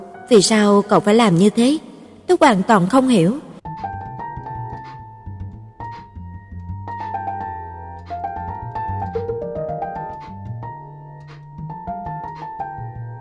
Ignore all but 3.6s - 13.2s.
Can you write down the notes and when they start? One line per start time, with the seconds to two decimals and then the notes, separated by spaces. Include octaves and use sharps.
3.65 D#3 A5
3.79 G2 G5
3.93 G2
4.01 C3 A5
4.18 D3 A#5
4.36 C3
4.46 A5
4.55 A#2
4.72 C3 A5
4.99 A2
5.26 G2
5.40 G2
5.53 A2
5.80 A2 A#5
5.98 G2
6.15 F2
6.34 G2
6.51 F2
6.69 G2
6.88 A#5
7.00 A5
7.14 G5
7.27 G5
7.40 F2 A5
8.10 F5
8.24 G5
8.36 F2 A5
8.48 G2 A#5
8.62 A#2
8.75 A2 A5
8.88 G2
9.02 F2 G5
9.15 G2 A#4
9.28 A2 A#4
9.41 F3 D5
9.55 D#3 D#5
9.69 D#3 F5
9.82 F3 G5
9.95 D#3 A5
10.09 D3
10.27 G2
10.45 A#2
10.62 D3 A#5
11.58 D#3
11.70 F3 A5
11.87 G3 F5
12.06 D#3 A5
12.24 D#3 A#5
12.42 A5
12.59 D3 G5
12.78 A#2
12.95 A#2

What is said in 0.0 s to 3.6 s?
vì sao cậu phải làm như thế? Tôi hoàn toàn không hiểu.